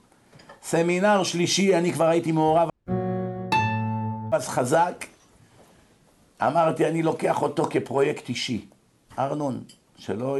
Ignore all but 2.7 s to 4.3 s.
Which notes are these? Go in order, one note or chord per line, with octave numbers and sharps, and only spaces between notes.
A#2 F#3
A2 A5